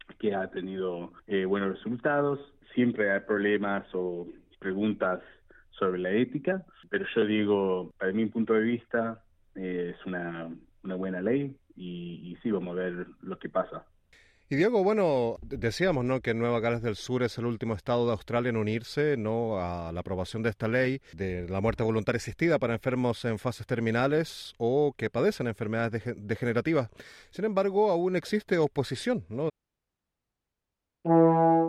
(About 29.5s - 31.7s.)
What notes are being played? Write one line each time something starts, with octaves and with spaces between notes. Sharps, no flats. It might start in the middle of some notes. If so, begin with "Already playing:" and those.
E3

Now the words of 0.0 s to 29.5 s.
que ha tenido eh, buenos resultados, siempre hay problemas o preguntas sobre la ética, pero yo digo, para mi punto de vista, eh, es una, una buena ley y, y sí, vamos a ver lo que pasa. Y Diego, bueno, decíamos ¿no? que Nueva Gales del Sur es el último estado de Australia en unirse ¿no? a la aprobación de esta ley de la muerte voluntaria asistida para enfermos en fases terminales o que padecen enfermedades degenerativas. Sin embargo, aún existe oposición ¿no?